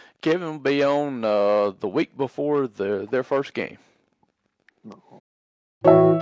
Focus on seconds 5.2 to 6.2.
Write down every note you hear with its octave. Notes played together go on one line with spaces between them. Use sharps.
A2 E3 F#4 C#5 E5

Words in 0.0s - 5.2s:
Kevin will be on uh, the week before the their first game. No,